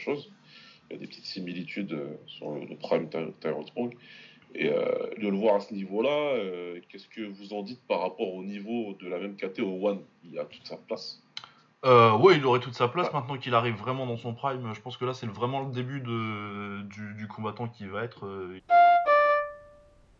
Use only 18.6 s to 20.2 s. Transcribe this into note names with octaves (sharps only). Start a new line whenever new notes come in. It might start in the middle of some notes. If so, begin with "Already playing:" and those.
F5
D5